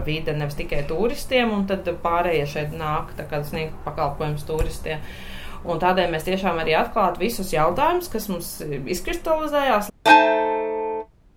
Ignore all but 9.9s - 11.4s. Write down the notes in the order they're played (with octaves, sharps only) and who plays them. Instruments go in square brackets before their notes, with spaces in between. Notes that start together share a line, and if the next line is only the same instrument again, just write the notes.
[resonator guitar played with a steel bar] A3 D4 D#4 C5 G#5 A5